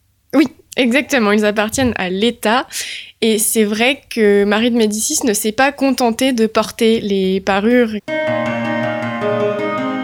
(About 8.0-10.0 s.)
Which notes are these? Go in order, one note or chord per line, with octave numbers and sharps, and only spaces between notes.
D#4
A#2
A#2
D#4
A#2
A#2
G#3
G#3
D#4
C4